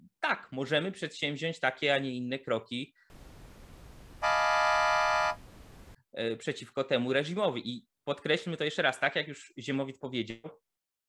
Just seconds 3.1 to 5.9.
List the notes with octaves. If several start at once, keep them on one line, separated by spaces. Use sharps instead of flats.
D#5 F5 G#5 A5 B5 D6